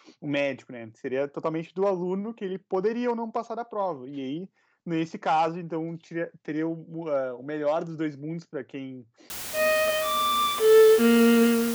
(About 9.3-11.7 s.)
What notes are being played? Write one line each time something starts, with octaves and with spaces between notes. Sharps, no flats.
D#5
D6
A4
A#3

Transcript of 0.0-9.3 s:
o, médico, né? Seria totalmente do aluno que ele poderia ou não passar da prova. E aí, nesse caso, então, teria, teria o, uh, o melhor dos dois mundos para quem,